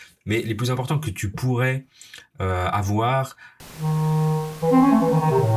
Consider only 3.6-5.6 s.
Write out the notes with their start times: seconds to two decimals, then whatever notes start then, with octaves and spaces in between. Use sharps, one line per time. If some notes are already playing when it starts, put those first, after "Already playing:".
3.74 D#3
4.62 E3
4.72 C4
4.82 C#4
4.91 A3
5.01 E3
5.11 D#3
5.21 D#3
5.31 C3
5.41 A2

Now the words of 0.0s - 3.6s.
mais les plus importants que tu pourrais euh, avoir